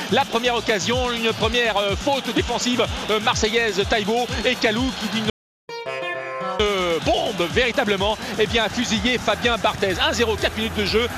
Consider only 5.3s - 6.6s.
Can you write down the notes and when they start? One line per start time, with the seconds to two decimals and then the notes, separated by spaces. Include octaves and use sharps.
5.69 A#4
5.86 C3
6.02 F4
6.15 C3
6.41 F#3